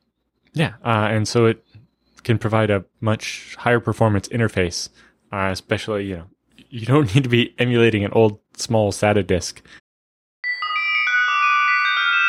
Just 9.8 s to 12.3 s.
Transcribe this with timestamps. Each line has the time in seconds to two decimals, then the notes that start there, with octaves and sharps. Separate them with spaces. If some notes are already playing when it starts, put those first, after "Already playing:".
10.44 B6
10.62 D#6
10.76 D7
10.95 C#7
11.07 F#6
11.28 D6
11.42 D#7
11.68 B6
11.85 G6
11.97 F6
12.13 E7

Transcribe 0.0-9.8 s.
Yeah, uh, and so it can provide a much higher performance interface, uh, especially you know you don't need to be emulating an old small SATA disk